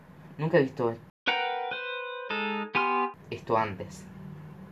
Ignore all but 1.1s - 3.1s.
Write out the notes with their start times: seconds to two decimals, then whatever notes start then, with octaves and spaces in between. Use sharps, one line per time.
1.27 A#4 B4 F#5 G5 A#5
1.71 B4 C5
2.30 G#3 D#4 A4
2.75 B3 G4 G#5 C6 F6